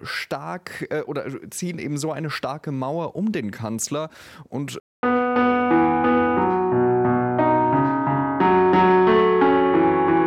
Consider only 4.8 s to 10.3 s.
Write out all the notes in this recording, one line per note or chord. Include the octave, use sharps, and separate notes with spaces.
B3
B3
E3
B3
F#3
B2
B2
D#4
C#3
C#3
F#3
F#3
A3
C#4
E3
E3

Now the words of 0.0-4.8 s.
stark äh, oder ziehen eben so eine starke Mauer um den Kanzler und